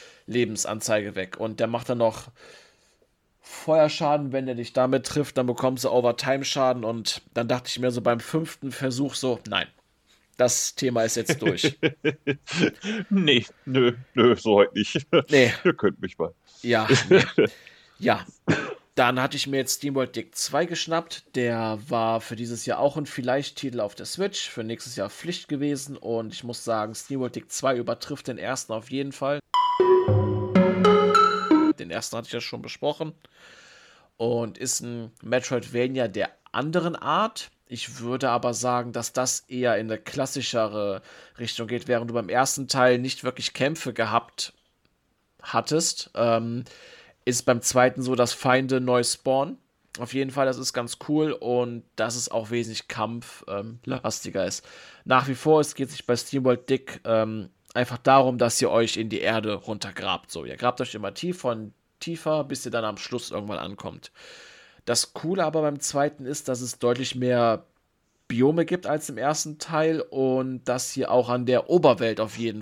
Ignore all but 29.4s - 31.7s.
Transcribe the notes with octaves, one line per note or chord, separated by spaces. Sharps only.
B5
F#4
G#2
F#3
G#4
E6
D#4